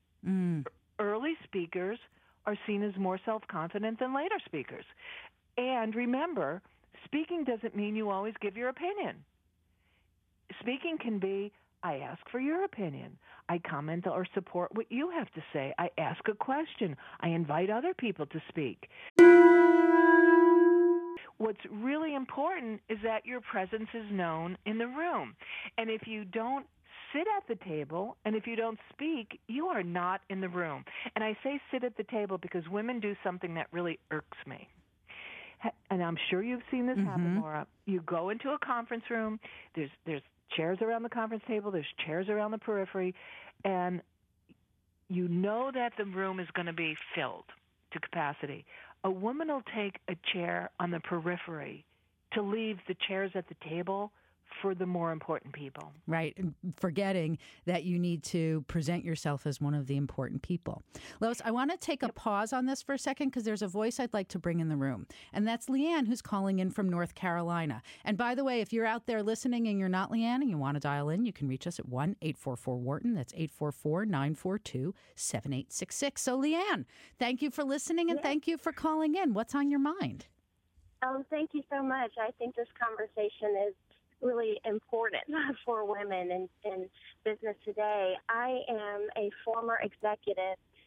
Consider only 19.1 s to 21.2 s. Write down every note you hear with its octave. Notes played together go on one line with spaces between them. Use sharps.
E4 F4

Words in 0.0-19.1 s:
Mm early speakers are seen as more self-confident than later speakers. And remember, speaking doesn't mean you always give your opinion. Speaking can be I ask for your opinion. I comment or support what you have to say. I ask a question. I invite other people to speak.